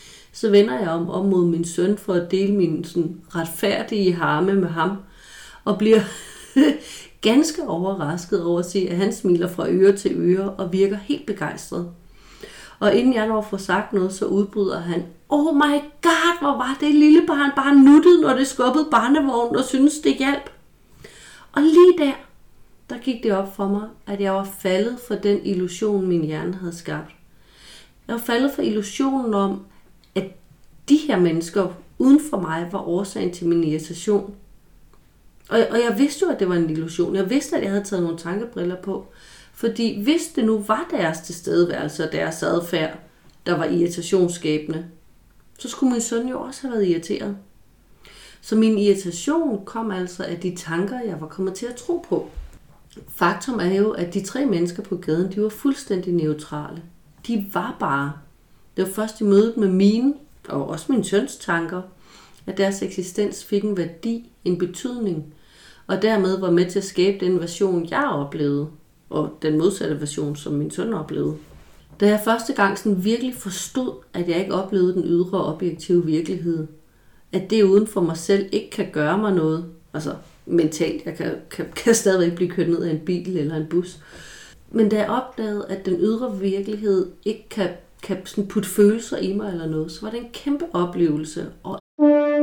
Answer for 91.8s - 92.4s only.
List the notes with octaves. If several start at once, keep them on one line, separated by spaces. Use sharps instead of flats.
D4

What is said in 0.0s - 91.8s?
så vender jeg om, om mod min søn for at dele min sådan, retfærdige harme med ham, og bliver ganske overrasket over at se, at han smiler fra øre til øre og virker helt begejstret. Og inden jeg når får sagt noget, så udbryder han, Oh my god, hvor var det lille barn bare nuttet, når det skubbede barnevognen og synes det hjalp. Og lige der, der gik det op for mig, at jeg var faldet for den illusion, min hjerne havde skabt. Jeg var faldet for illusionen om, at de her mennesker uden for mig var årsagen til min irritation. Og, og jeg vidste jo, at det var en illusion. Jeg vidste, at jeg havde taget nogle tankebriller på. Fordi hvis det nu var deres tilstedeværelse og deres adfærd, der var irritationsskabende, så skulle min søn jo også have været irriteret. Så min irritation kom altså af de tanker, jeg var kommet til at tro på. Faktum er jo, at de tre mennesker på gaden, de var fuldstændig neutrale. De var bare. Det var først i mødet med mine, og også min søns tanker, at deres eksistens fik en værdi, en betydning, og dermed var med til at skabe den version, jeg oplevede, og den modsatte version, som min søn oplevede. Da jeg første gang sådan virkelig forstod, at jeg ikke oplevede den ydre objektive virkelighed, at det uden for mig selv ikke kan gøre mig noget, altså mentalt, jeg kan, kan, kan stadigvæk blive kørt ned af en bil eller en bus, men da jeg opdagede, at den ydre virkelighed ikke kan, kan sådan putte følelser i mig eller noget, så var det en kæmpe oplevelse og